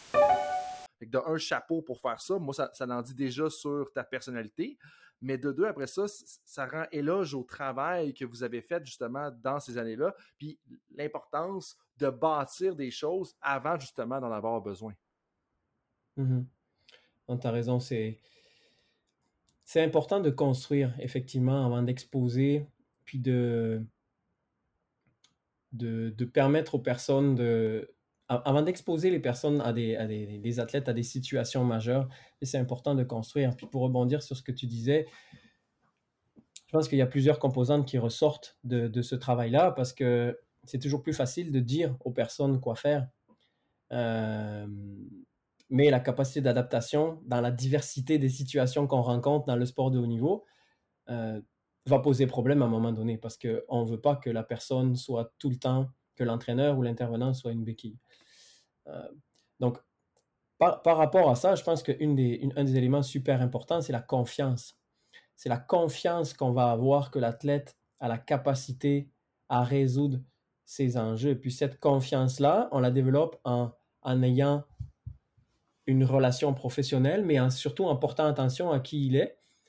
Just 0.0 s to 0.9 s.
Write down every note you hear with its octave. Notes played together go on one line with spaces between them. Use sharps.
D5
G#5
F#5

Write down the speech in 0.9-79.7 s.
Fait que de un chapeau pour faire ça, moi, ça, ça en dit déjà sur ta personnalité. Mais de deux, après ça, ça rend éloge au travail que vous avez fait justement dans ces années-là, puis l'importance de bâtir des choses avant justement d'en avoir besoin. Mm Tu as raison, c'est. C'est important de construire, effectivement, avant d'exposer, puis de, de permettre aux personnes de, avant d'exposer les personnes à des, athlètes à des situations majeures, c'est important de construire. Puis pour rebondir sur ce que tu disais, je pense qu'il y a plusieurs composantes qui ressortent de, ce travail-là parce que c'est toujours plus facile de dire aux personnes quoi faire. Euh, mais la capacité d'adaptation dans la diversité des situations qu'on rencontre dans le sport de haut niveau euh, va poser problème à un moment donné parce qu'on ne veut pas que la personne soit tout le temps que l'entraîneur ou l'intervenant soit une béquille. Euh, donc, par, rapport à ça, je pense qu'un des, des éléments super importants, c'est la confiance. C'est la confiance qu'on va avoir que l'athlète a la capacité à résoudre ses enjeux. Puis cette confiance-là, on la développe en, en ayant une relation professionnelle, mais surtout en portant attention à qui il est.